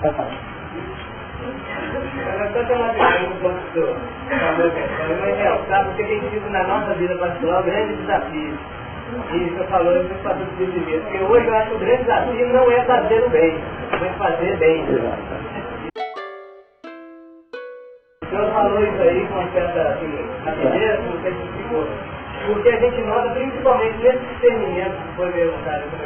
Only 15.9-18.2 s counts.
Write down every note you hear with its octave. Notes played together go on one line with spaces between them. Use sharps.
A4 E5 F#5
G4 C#5 D5 F5
E4 C5
B4 C#5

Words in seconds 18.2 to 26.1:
o senhor falou isso aí com uma certa assim, rapidez, não sei se ficou. Porque a gente nota, principalmente nesse discernimento que foi perguntado sobre